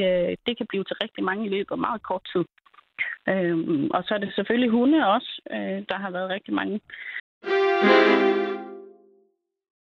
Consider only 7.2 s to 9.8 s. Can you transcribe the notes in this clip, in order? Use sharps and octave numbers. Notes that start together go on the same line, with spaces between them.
F4 G4
G#3 C4 E4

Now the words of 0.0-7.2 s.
øh, det kan blive til rigtig mange i løbet af meget kort tid. Øhm, og så er det selvfølgelig hunde også. Øh, der har været rigtig mange